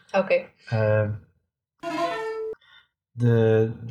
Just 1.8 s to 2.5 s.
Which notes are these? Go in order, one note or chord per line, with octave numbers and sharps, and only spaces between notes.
E4
D#4
E4
B4
A4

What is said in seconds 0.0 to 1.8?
Oké. Okay.